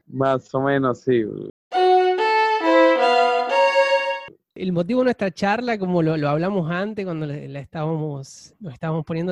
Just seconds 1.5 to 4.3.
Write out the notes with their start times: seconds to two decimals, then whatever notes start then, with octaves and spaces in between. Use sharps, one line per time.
1.72 F#4 F#5
2.18 A4
2.62 E4 C5
2.98 B3 F5
3.49 C#5 A#5